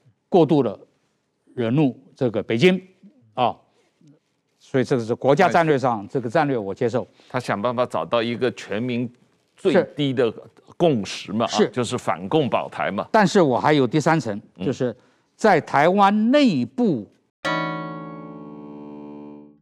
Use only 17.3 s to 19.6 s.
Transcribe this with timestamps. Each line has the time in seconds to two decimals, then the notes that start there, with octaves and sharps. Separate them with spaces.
17.45 D2 E3 C#4 D#4 D5 D#5 F#5 B5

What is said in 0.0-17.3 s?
过度的惹怒这个北京，啊，所以这个是国家战略上这个战略我接受。他想办法找到一个全民最低的。共识嘛，是。就是反共保台嘛。但是我还有第三层，就是在台湾内部